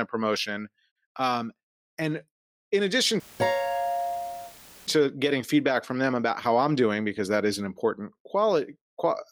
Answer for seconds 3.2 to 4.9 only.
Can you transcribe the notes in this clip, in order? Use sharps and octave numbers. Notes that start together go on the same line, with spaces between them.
C#5 F5 A#5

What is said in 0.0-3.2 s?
of promotion um, and in addition